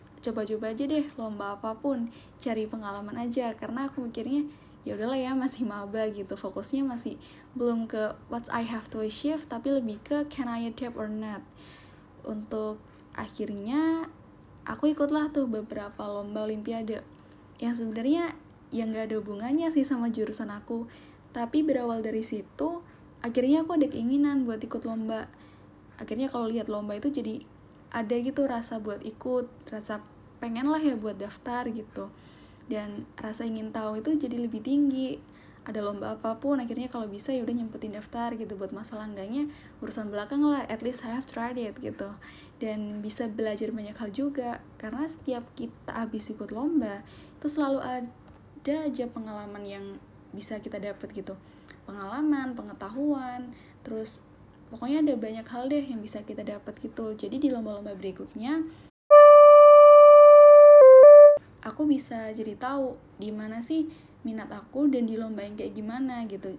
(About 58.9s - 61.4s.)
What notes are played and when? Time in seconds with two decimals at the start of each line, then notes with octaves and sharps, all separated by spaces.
59.10 D5
60.81 C5
61.03 D5